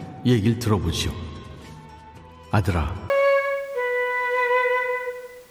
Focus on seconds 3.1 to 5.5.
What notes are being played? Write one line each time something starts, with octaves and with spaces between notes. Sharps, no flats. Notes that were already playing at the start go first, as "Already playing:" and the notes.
Already playing: C#5
B4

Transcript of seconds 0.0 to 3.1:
얘기를 들어보죠. 아들아,